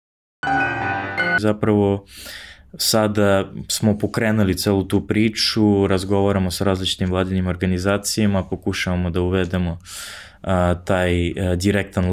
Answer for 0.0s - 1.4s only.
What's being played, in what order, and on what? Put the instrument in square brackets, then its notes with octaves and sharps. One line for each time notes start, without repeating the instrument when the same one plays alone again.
[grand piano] D2 C#3 [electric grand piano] G5 F#6
[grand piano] D#1 D#7
G2
[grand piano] F3 [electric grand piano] F#6 C7